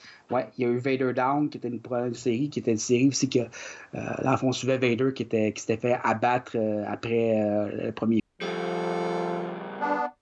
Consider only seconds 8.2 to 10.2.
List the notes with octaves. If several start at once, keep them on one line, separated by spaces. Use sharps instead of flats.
C#3 F3 G3 A4
B3 D4